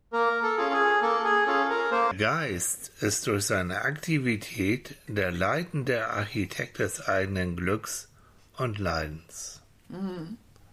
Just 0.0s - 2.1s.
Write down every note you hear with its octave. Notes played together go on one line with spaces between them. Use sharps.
A#3 A#4
A4
C#4 F4 G#4
G#4
A#3 A4
G#4
C#4 F4 G#4 A4
A#4
A#3 C5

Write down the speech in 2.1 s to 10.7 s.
Geist ist durch seine Aktivität der leitende Architekt des eigenen Glücks und Leidens.